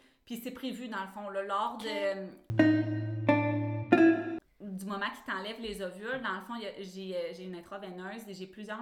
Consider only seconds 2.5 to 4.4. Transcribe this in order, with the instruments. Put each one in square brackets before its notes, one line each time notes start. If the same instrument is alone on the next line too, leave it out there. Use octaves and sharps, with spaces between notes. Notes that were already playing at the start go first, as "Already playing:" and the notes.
Already playing: [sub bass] A2
[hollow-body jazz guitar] D#4
D4
F4
E4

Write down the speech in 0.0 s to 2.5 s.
Puis c'est prévu, dans le fond, là, lors de,